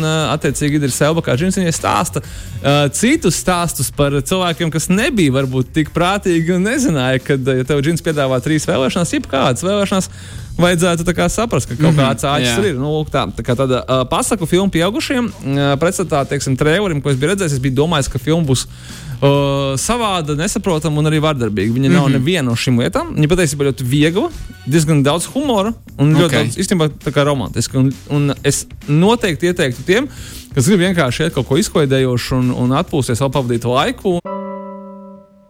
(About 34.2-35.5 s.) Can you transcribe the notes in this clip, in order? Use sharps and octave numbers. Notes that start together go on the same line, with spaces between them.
G3 C#5 D5 B5 E6